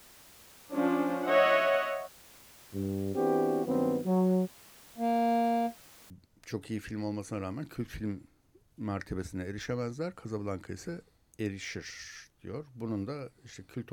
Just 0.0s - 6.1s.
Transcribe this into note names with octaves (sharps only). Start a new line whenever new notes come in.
F3 C#4 D4
C#5 D#5 E5 F#5
G2
E3 B3 C4 D4 F#4 G4
G2 D#3 F#3 B3 C4
F#3
A#3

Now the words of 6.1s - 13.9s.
çok iyi film olmasına rağmen kült film mertebesine erişemezler. Casablanca ise erişir diyor. Bunun da işte kült